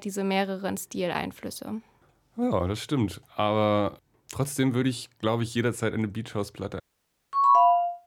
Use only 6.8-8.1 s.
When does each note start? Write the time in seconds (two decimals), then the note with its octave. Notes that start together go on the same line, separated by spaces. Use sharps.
7.33 C#6
7.44 B5
7.55 F5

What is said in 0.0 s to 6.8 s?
diese mehreren Stileinflüsse. Ja, das stimmt. Aber Trotzdem würde ich, glaube ich, jederzeit eine Beach House Platte,